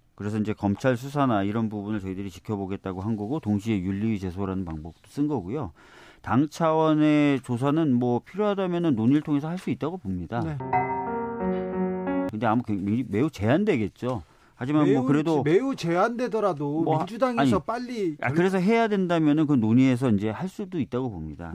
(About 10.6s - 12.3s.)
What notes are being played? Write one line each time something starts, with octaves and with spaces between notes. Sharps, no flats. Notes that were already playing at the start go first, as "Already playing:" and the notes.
Already playing: C3 F#3
C3 F#5 A#5
A#3
F#3
F#3
C#4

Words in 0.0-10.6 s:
그래서 이제 검찰 수사나 이런 부분을 저희들이 지켜보겠다고 한 거고 동시에 윤리위 제소라는 방법도 쓴 거고요. 당 차원의 조사는 뭐 필요하다면은 논의를 통해서 할 수 있다고 봅니다. 네.